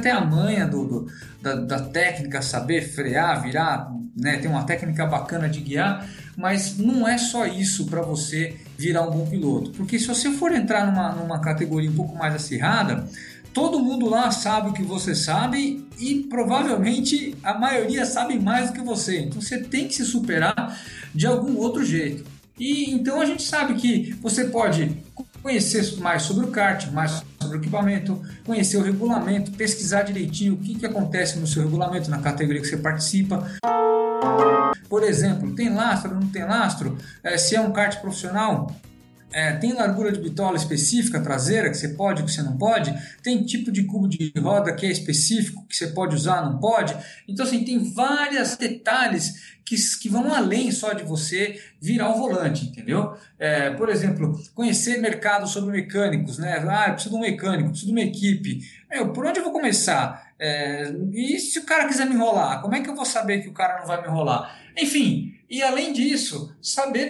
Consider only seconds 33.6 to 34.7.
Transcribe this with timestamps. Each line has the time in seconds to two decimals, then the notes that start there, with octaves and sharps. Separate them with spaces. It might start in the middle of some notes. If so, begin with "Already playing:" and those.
33.63 A#3 A4
34.22 C3 A3
34.38 C#3 C5 D#5